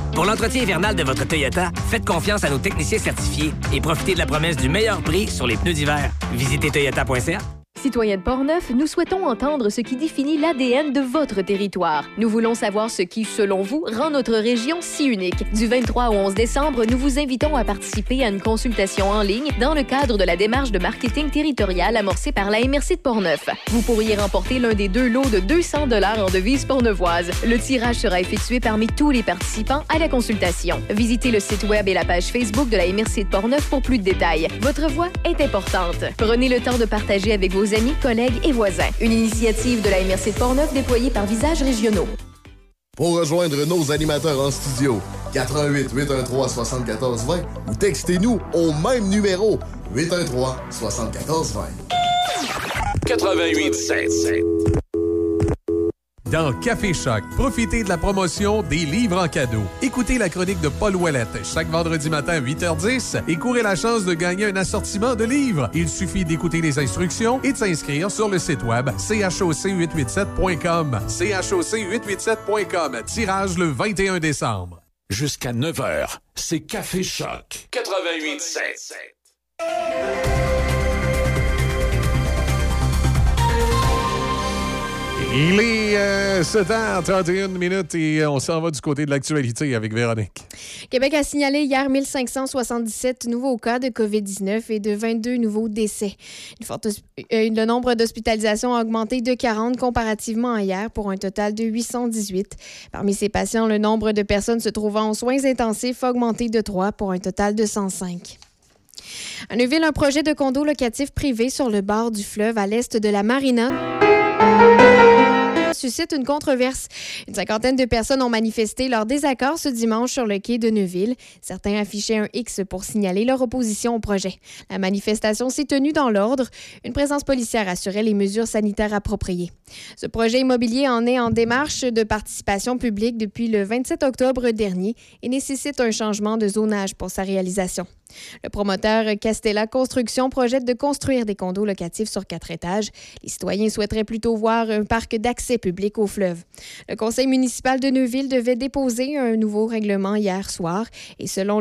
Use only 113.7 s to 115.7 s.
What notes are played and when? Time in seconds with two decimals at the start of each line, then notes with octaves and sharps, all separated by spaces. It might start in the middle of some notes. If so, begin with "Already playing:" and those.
Already playing: B2 C4 E4
114.01 E4 G#4
114.40 G#3 A4
114.59 A#4
114.79 C4 B4
114.98 A#4
115.18 C4
115.56 E4